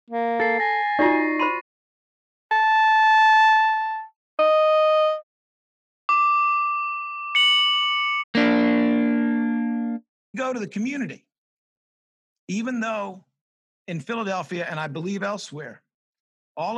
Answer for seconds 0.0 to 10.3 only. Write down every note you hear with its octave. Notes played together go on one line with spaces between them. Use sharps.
A#3
A4 A6 C7
G#5 A#6
D#4 F4 F#4 D5 C#6 C7
C5 B5 C6 D#7
A5
D#5
D6
C#7 F#7
A#3 D4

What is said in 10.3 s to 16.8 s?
go to the community. Even though in Philadelphia and I believe elsewhere, all